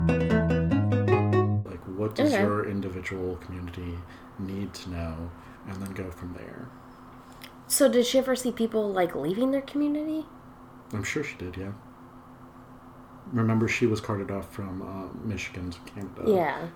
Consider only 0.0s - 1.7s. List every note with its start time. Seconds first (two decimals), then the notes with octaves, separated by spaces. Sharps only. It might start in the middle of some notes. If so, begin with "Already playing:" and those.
Already playing: E2
0.09 B3
0.20 B3
0.30 E2 A3
0.50 B3
0.71 G#2 C#4
0.92 B3
1.08 F#4
1.12 G#2 G#4
1.33 F#4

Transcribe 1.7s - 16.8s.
Like, what does Okay. your individual community need to know, and then go from there. so, did she ever see people, like, leaving their community? I'm sure she did, yeah. Remember, she was carted off from uh, Michigan to Canada Yeah.